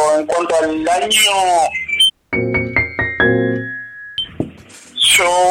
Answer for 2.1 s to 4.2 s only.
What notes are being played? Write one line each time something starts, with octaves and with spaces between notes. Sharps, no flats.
A#2 F#3 C4 C#7
C#7
C7
A#6
A#2 F#3 C4 G#6